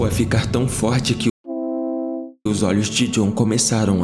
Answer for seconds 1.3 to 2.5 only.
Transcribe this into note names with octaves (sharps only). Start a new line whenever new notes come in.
C4 E4